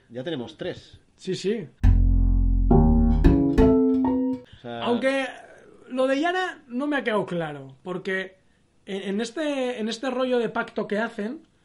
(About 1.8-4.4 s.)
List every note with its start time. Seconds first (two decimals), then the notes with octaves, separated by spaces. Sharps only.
1.84 F1
2.70 D#2
3.24 C#3 E3
3.58 C4 A4 E5
4.04 B4 A#5